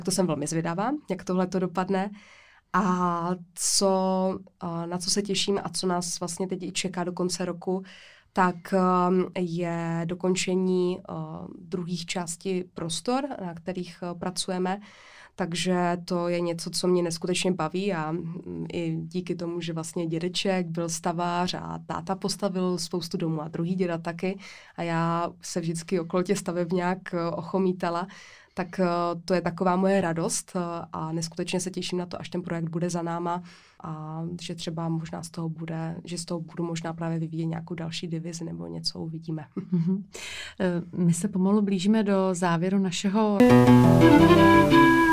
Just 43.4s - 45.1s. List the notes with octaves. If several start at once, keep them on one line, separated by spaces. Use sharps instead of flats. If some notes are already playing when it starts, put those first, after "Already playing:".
Already playing: B3
B2
B2
E2
E3 E4
D4
G2 E4
F4
G3 E4
D3
C3 E4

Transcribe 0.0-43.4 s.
to jsem velmi zvědavá, jak tohle to dopadne. A co, eh, na co se těším a co nás vlastně teď čeká do konce roku, tak eh, je dokončení druhých částí prostor, na kterých pracujeme. Takže to je něco, co mě neskutečně baví a mm, i díky tomu, že vlastně dědeček byl stavář a táta postavil spoustu domů a druhý děda taky a já se vždycky okolo těch stavebňák eh, ochomítala, tak eh, to je taková moje radost eh, a neskutečně se těším na to, až ten projekt bude za náma a že třeba možná z toho bude, že z toho budu možná právě vyvíjet nějakou další divizi nebo něco uvidíme. Mm-hmm. My se pomalu blížíme do závěru našeho